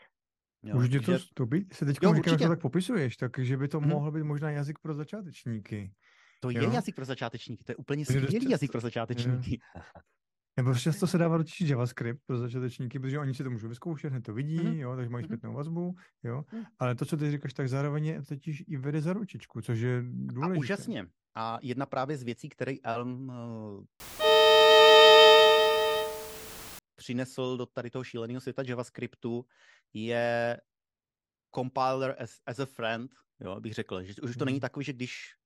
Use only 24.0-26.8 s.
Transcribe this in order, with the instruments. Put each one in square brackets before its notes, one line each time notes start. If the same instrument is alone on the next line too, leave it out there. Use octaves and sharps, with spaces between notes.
[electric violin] A4 D#5